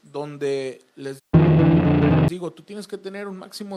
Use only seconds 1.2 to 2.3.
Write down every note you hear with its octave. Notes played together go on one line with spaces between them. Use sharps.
F2 D#3 F3
D#3
D3 E3
F2
D3
D3
C3 D#3